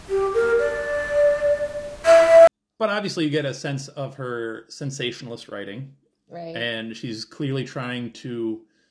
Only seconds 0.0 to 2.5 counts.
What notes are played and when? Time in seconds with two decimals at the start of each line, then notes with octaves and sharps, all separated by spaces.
0.10 G4
0.34 A#4
0.59 D5
2.06 E5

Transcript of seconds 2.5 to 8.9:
but obviously you get a sense of her sensationalist writing Right. and she's clearly trying to